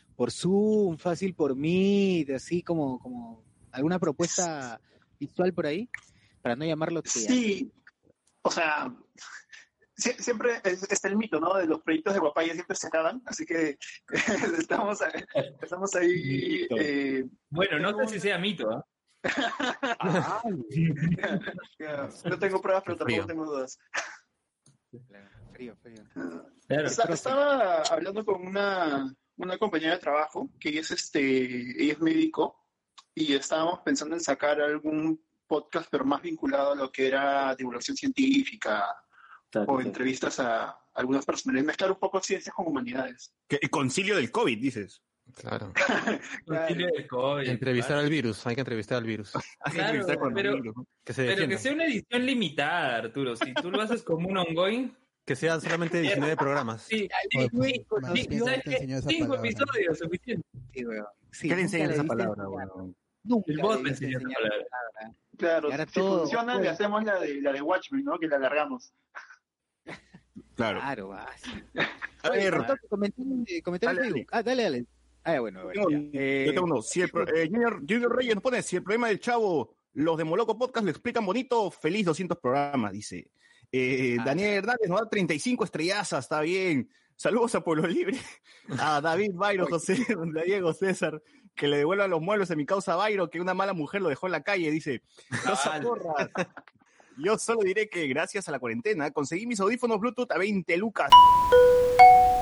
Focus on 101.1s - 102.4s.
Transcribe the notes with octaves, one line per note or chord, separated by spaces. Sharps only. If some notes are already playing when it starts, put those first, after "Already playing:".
B5
B4
F#5